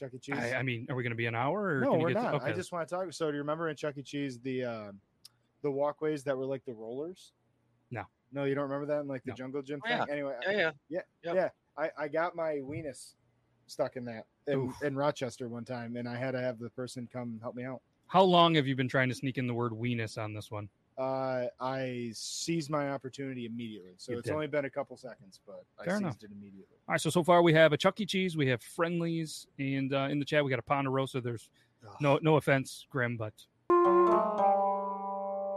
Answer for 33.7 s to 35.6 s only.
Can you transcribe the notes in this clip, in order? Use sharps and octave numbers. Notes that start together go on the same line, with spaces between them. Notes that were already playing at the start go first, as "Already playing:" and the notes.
Already playing: F4
F#3
G#3 A3
G3